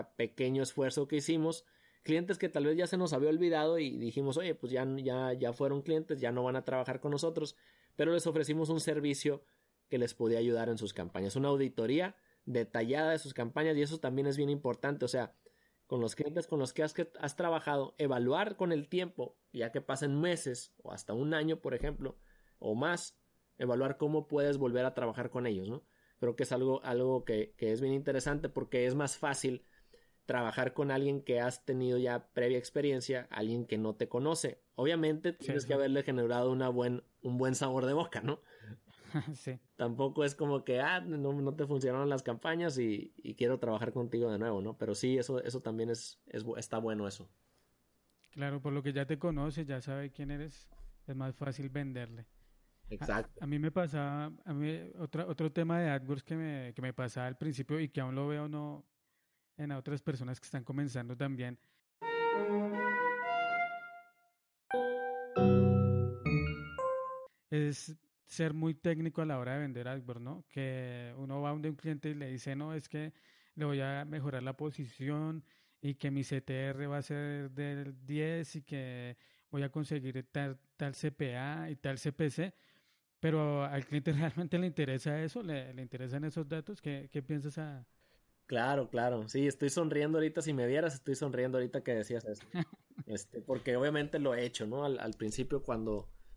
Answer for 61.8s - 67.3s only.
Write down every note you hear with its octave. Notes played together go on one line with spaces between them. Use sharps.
A#4
G#3
B4
F5
B3 G5
G2 C3 G3 B3 F#4 E6
D#2 D3 D#6 C#7
F6
C5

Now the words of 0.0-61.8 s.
pequeño esfuerzo que hicimos. Clientes que tal vez ya se nos había olvidado y dijimos, oye, pues ya, ya, ya fueron clientes, ya no van a trabajar con nosotros, pero les ofrecimos un servicio que les podía ayudar en sus campañas, una auditoría detallada de sus campañas y eso también es bien importante, o sea, con los clientes con los que has, que has trabajado, evaluar con el tiempo, ya que pasen meses o hasta un año, por ejemplo, o más, evaluar cómo puedes volver a trabajar con ellos, ¿no? creo que es algo, algo que, que es bien interesante porque es más fácil trabajar con alguien que has tenido ya previa experiencia, alguien que no te conoce. Obviamente tienes que haberle generado una buen, un buen sabor de boca, ¿no? sí. Tampoco es como que, ah, no, no te funcionaron las campañas y, y, quiero trabajar contigo de nuevo, ¿no? Pero sí, eso, eso también es, es, está bueno eso. Claro, por lo que ya te conoce, ya sabe quién eres, es más fácil venderle. Exacto. A, mí me pasaba, a mí otra, otro tema de AdWords que me, que me pasaba al principio y que aún lo veo no en otras personas que están comenzando también,